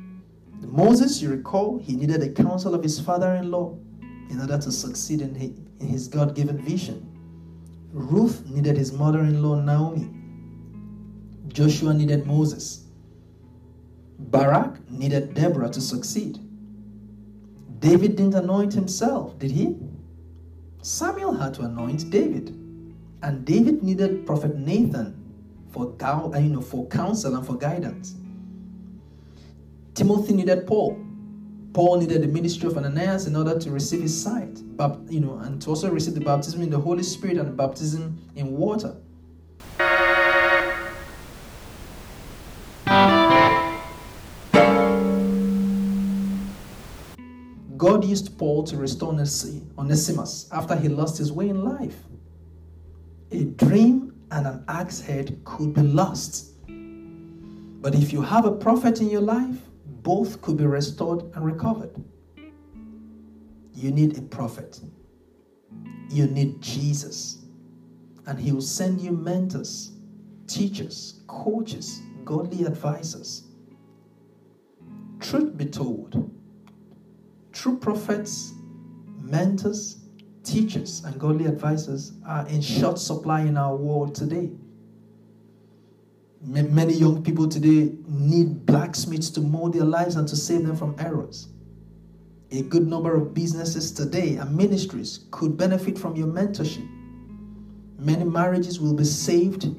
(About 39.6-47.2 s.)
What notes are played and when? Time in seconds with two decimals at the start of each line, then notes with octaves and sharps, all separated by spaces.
39.79 F4 C#5 D#5 F#5 A#5
42.87 G3 B3 G4
43.09 E4 D5
43.30 D3 C4
44.54 G3 C#4 A4 A#4 C#5 F5